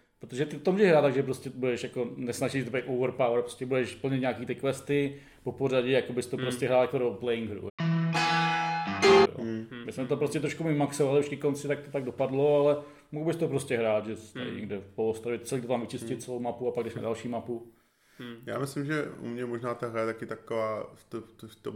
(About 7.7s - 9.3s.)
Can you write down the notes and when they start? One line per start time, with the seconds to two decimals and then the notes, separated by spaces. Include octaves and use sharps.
7.80 E3
8.14 E3 A#3 B3 G#5
8.87 G2
9.02 A2 F3 A#3 F4 G4 G#4 C7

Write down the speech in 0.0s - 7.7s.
Protože ty to můžeš hrát tak, že prostě budeš jako, nesnažíš to být overpower, prostě budeš plnit nějaký ty questy po pořadí, jako bys to Mm. prostě hrál jako role-playing hru.